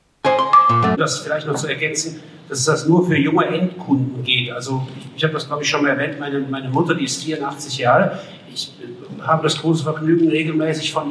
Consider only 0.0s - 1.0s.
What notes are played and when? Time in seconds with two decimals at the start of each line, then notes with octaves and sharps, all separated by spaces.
0.25 C5 D#5 G#5
0.39 C6
0.53 D6
0.69 A#2
0.82 F#2 A3